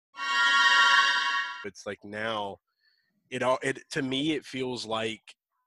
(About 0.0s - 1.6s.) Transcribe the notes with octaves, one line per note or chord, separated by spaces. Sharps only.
B5 C#6 F6 G6 G#6 A#6